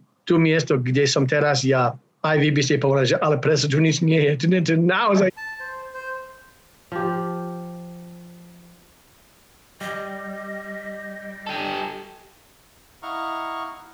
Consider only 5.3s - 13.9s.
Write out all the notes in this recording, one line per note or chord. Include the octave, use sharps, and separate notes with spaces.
A5
C5
C5
F3 G4
G3 D#5
G4 A4
E4 D#5 F5 F#5 A#5 C#6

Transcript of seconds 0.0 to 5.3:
tú miesto, kde som teraz ja, aj vy by ste povedali, že ale prečo tu nič nie je, tu, tu naozaj